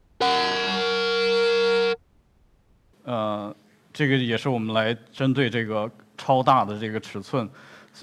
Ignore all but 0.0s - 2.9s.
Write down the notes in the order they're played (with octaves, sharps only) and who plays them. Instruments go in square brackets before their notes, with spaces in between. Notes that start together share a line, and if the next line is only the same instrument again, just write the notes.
[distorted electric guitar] A#4 F#5